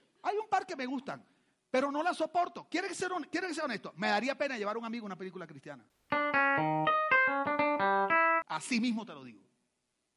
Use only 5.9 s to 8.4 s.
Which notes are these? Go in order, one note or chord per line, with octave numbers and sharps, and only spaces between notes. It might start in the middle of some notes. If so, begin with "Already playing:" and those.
D4
C#4
D#3
D#5
C5
C#4
D4
D4
G3
E4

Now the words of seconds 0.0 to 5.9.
Hay un par que me gustan pero no la soporto. ¿Quieres que, sea, que sea honesto? Me daría pena llevar a un amigo una película cristiana.